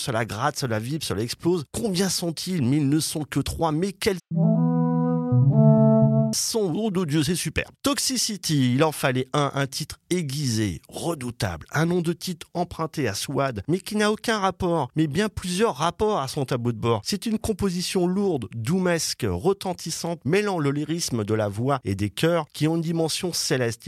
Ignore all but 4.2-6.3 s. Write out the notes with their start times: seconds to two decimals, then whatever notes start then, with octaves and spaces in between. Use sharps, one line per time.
4.31 E3 G3
4.43 A3
4.55 B3
5.32 B2
5.42 C#3
5.48 G3
5.52 D3 A3
5.77 C#3
6.02 C#3